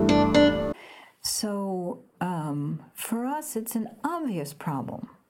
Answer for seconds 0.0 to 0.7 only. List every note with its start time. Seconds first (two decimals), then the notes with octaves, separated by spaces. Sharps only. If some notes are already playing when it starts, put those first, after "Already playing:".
Already playing: G2 E3 A3
0.09 D4
0.34 D4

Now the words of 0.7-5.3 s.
So, um, for us, it's an obvious problem.